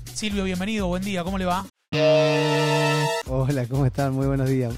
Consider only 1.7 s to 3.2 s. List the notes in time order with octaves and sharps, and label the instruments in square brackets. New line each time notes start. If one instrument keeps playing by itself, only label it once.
[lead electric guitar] D3 [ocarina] A#4 [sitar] D#5 [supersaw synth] E5 A5 A#5